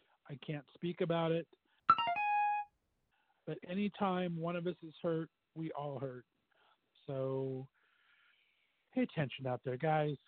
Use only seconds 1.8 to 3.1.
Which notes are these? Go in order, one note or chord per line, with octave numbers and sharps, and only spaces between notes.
E6
A#5
F5
G#5